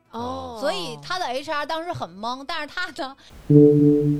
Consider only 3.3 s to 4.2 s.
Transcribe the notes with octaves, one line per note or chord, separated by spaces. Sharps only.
D3
D3